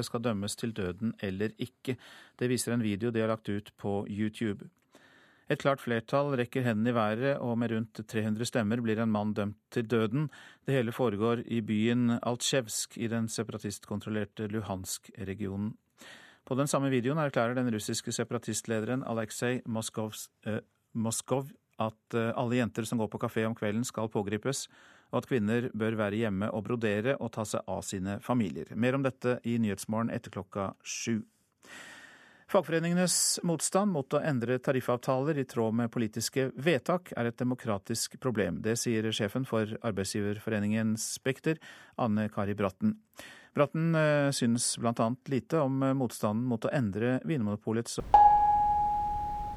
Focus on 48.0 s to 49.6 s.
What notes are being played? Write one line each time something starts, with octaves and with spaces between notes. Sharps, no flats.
G#5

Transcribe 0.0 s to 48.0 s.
skal dømmes til døden eller ikke. Det viser en video de har lagt ut på YouTube. Et klart flertall rekker hendene i været, og med rundt 300 stemmer blir en mann dømt til døden. Det hele foregår i byen Altsjevsk i den separatistkontrollerte Luhansk-regionen. På den samme videoen erklærer den russiske separatistlederen Aleksej eh, Moskov at alle jenter som går på kafé om kvelden skal pågripes, og at kvinner bør være hjemme og brodere og ta seg av sine familier. Mer om dette i Nyhetsmorgen etter klokka sju. Fagforeningenes motstand mot å endre tariffavtaler i tråd med politiske vedtak er et demokratisk problem. Det sier sjefen for arbeidsgiverforeningen Spekter, Anne Kari Bratten. Bratten synes bl.a. lite om motstanden mot å endre Vinmonopolets